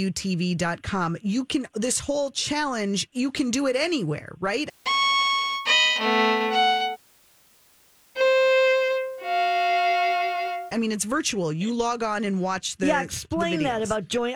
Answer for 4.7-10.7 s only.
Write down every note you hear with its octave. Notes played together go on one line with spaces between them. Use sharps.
C#6
D#5 B5
A3 B3
F#5
C5
F#4 F5